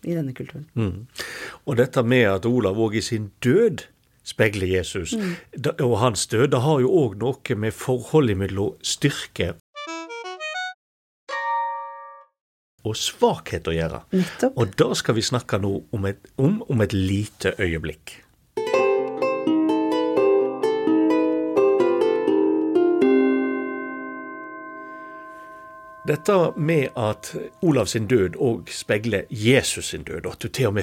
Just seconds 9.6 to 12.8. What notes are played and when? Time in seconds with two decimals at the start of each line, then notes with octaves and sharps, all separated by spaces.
9.76 D5
9.87 E4
10.09 A#4
10.24 F#4
10.39 D#5
10.54 F#5
11.29 C#5 D5 A#5